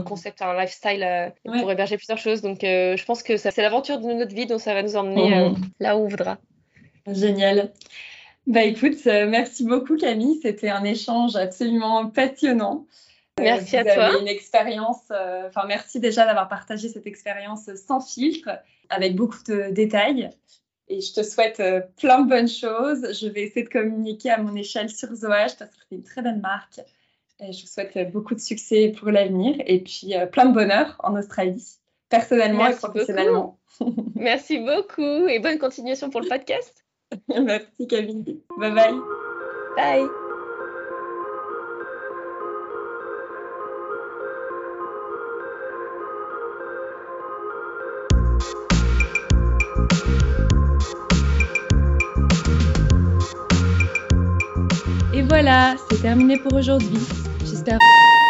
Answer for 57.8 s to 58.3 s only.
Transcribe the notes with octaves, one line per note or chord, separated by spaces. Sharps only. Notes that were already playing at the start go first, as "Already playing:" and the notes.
Already playing: A#5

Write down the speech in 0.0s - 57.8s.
mmh. concept, un lifestyle euh, pour héberger plusieurs choses. Donc, euh, je pense que c'est l'aventure de notre vie, donc ça va nous emmener mmh. euh, là où on voudra. Génial. Bah écoute, merci beaucoup Camille, c'était un échange absolument passionnant. Euh, merci à toi. une expérience, euh, enfin merci déjà d'avoir partagé cette expérience sans filtre, avec beaucoup de détails. Et je te souhaite plein de bonnes choses. Je vais essayer de communiquer à mon échelle sur Zoage parce que c'est une très bonne marque. Et je vous souhaite beaucoup de succès pour l'avenir et puis plein de bonheur en Australie, personnellement et professionnellement. Merci beaucoup et bonne continuation pour le podcast. Merci Camille. Bye bye. Bye. Voilà, c'est terminé pour aujourd'hui. J'espère